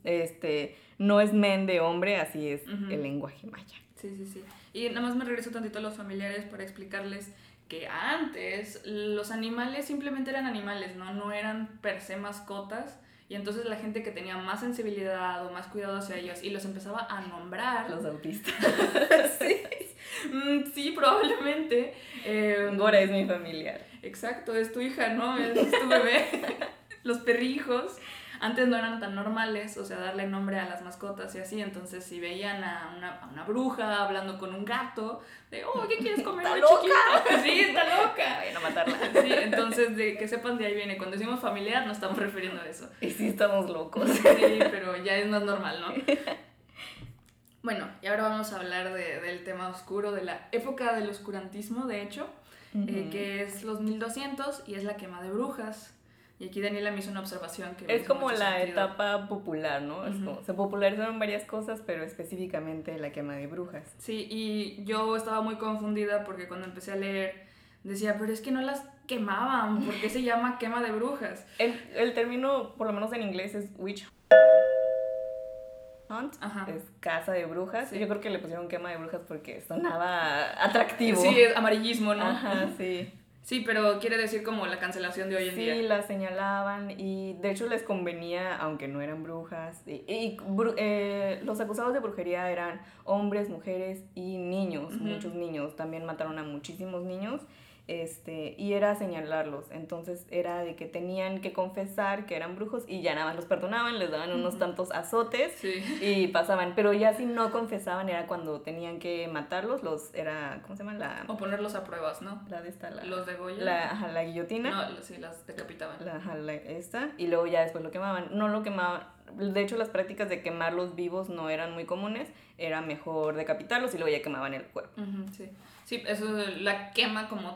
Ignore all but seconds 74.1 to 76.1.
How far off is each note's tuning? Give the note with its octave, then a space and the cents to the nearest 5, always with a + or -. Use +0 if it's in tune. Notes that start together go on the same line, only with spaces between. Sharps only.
C5 +0 D#5 +45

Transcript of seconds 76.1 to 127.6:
hunt, Ajá. es caza de brujas. Sí. Yo creo que le pusieron quema de brujas porque sonaba atractivo. Sí, es amarillismo, ¿no? Ajá, sí. Sí, pero quiere decir como la cancelación de hoy en Sí, día. las señalaban y de hecho les convenía, aunque no eran brujas. Y, y bru- eh, los acusados de brujería eran hombres, mujeres y niños, muchos niños. También mataron a muchísimos niños. Este, y era señalarlos, entonces era de que tenían que confesar que eran brujos y ya nada más los perdonaban, les daban unos tantos azotes Sí. y pasaban, pero ya si no confesaban era cuando tenían que matarlos, los era, ¿cómo se llama? La, O ponerlos a pruebas, ¿no? la de esta, la, Los de Goya. la, ajá, la guillotina. No, sí, las decapitaban. La, ajá, la- esta, y luego ya después lo quemaban. No lo quemaban. De hecho, las prácticas de quemarlos vivos no eran muy comunes. Era mejor decapitarlos y luego ya quemaban el cuerpo. Ujú, sí. Sí, eso la quema como